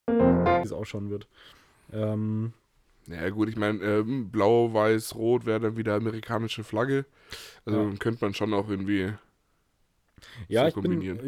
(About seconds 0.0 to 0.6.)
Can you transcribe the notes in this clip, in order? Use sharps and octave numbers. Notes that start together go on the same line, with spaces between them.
A#3
F1 F2 C3 F3 C4
F3 F4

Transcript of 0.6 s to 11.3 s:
es ausschauen wird. Ähm, Ja gut, ich meine, ähm, blau, weiß, rot wäre dann wieder amerikanische Flagge. Also Ja. könnte man schon auch irgendwie... Ja, ich bin, kombinieren.